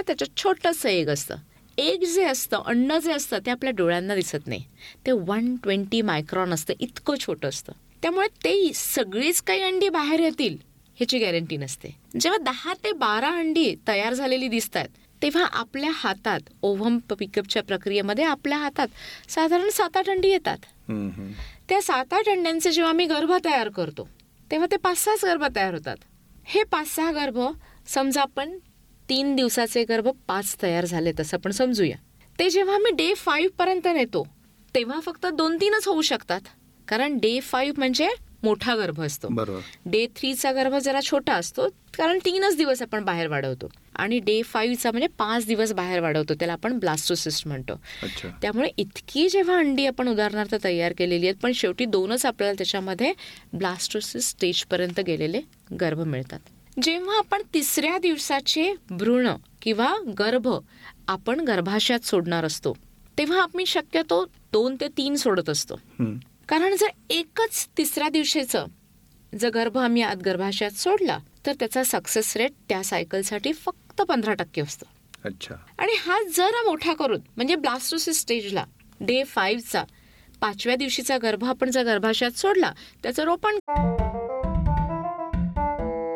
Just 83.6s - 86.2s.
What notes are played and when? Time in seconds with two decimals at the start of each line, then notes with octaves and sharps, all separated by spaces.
83.68 D4
83.76 F3
83.83 A#3
83.98 G3 A3
84.14 A#3
84.29 C4
84.43 G3 E4
84.55 E3
84.66 D3 D4
84.77 E3
84.89 E4
85.04 F4
85.18 E4
85.33 F3
85.56 G3 D4
85.78 E3 A3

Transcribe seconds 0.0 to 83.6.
त्याच्यात छोटंसं एग असतं. एग जे असतं अन्न जे असतं ते आपल्या डोळ्यांना दिसत नाही. ते वन ट्वेंटी मायक्रॉन असतं इतकं छोटं असतं. त्यामुळे ते सगळीच काही अंडी बाहेर येतील ह्याची गॅरंटी नसते. जेव्हा दहा ते बारा अंडी तयार झालेली दिसतात तेव्हा आपल्या हातात ओव्हम पिकअपच्या प्रक्रियेमध्ये आपल्या हातात साधारण सात आठ अंडी येतात. त्या सात आठ अंड्यांचे जेव्हा आम्ही गर्भ तयार करतो तेव्हा ते पाच सहाच गर्भ तयार होतात. हे पाच सहा गर्भ समजा आपण तीन दिवसाचे गर्भ पाच तयार झाले तसं आपण समजूया. ते जेव्हा आम्ही डे फाईव्ह पर्यंत नेतो तेव्हा फक्त दोन तीनच होऊ शकतात. कारण डे फाईव्ह म्हणजे मोठा गर्भ असतो. बरोबर. डे थ्रीचा गर्भ जरा छोटा असतो कारण तीनच दिवस आपण बाहेर वाढवतो. आणि डे फाईव्हचा म्हणजे पाच दिवस बाहेर वाढवतो. त्याला आपण ब्लास्टोसिस्ट म्हणतो. त्यामुळे इतकी जेव्हा अंडी आपण उदाहरणार्थ तयार केलेली आहेत पण शेवटी दोनच आपल्याला त्याच्यामध्ये ब्लास्टोसिस स्टेजपर्यंत गेलेले गर्भ मिळतात. जेव्हा आपण तिसऱ्या दिवसाचे भ्रूण किंवा गर्भ आपण गर्भाशयात सोडणार असतो तेव्हा आम्ही शक्यतो दोन ते तीन सोडत असतो. कारण जर एकच तिसऱ्या दिवशीचं जर गर्भ आम्ही आत गर्भाशयात सोडला तर त्याचा सक्सेस रेट त्या सायकलसाठी फक्त पंधरा टक्के असतो. अच्छा. आणि हा जरा मोठा करून म्हणजे ब्लास्टोसिस स्टेजला डे फाईव्हचा पाचव्या दिवशीचा गर्भ आपण जर गर्भाशयात सोडला त्याचं रोपण